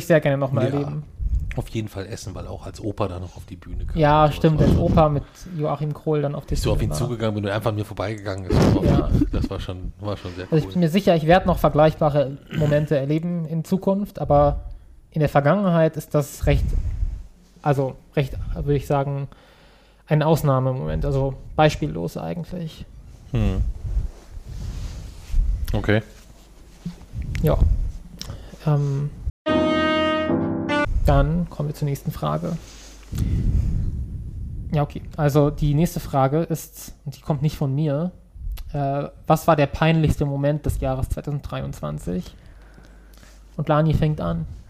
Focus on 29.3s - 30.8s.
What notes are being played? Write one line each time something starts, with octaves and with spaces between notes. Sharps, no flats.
F1 E2 C3 F3 D#4
A1 G2 E3 G3 C4
D4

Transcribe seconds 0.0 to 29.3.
ich sehr gerne nochmal Ja. erleben. Auf jeden Fall Essen, weil auch als Opa da noch auf die Bühne kam. Ja, stimmt, als Opa mit Joachim Krohl dann auf die Bist du auf ihn Bühne war. zugegangen, bin du einfach an mir vorbeigegangen. War, Ja. das war, schon, war schon sehr Also ich bin cool. mir sicher, ich werde noch vergleichbare Momente erleben in Zukunft, aber in der Vergangenheit ist das recht, also recht, würde ich sagen, ein Ausnahmemoment, also beispiellos eigentlich. Hm. Okay. Ja. Ähm,